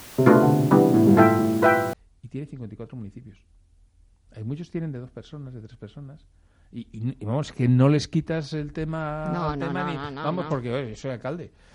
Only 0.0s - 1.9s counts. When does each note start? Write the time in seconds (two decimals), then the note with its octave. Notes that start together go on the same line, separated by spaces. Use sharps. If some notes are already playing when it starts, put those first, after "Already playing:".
0.18 C3
0.26 B2 A3 D4 F4 B4
0.36 C3
0.42 D3
0.71 E3 G3 B3 D4
0.94 A2
1.07 G2
1.16 A2 F4 A4 E5 G5
1.39 A2
1.62 F4 B4 E5 G5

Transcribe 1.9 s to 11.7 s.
y tiene 54 municipios. Hay muchos tienen de dos personas, de tres personas. Y, vamos, que no les quitas el tema, no, no, no, vamos, porque soy alcalde.